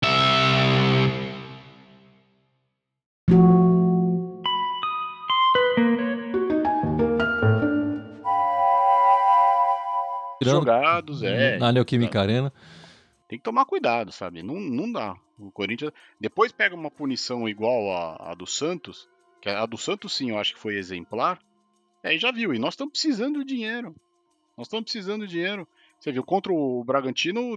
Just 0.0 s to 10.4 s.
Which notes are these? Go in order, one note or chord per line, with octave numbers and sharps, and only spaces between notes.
C2 E5
F3 A3 F#4
B5
D#6
C6
B4
A#3
C#5
F#4
D#4
G#5
D#2
A#3
F6
A2
D4
C#5 F5 G5 B5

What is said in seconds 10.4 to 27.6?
atirando jogados, é, na Neoquímica Arena. Tem que tomar cuidado, sabe? Não, não dá. O Corinthians depois pega uma punição igual a, a do Santos, que a do Santos sim, eu acho que foi exemplar. Aí já viu, e nós estamos precisando de dinheiro. Nós estamos precisando de dinheiro. Você viu, contra o Bragantino